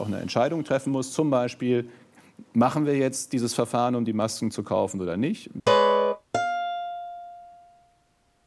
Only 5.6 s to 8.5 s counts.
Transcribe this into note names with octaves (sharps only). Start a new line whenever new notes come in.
G#3 B4 C#5 D5
F5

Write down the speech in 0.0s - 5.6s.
auch eine Entscheidung treffen musst, zum Beispiel machen wir jetzt dieses Verfahren, um die Masken zu kaufen oder nicht.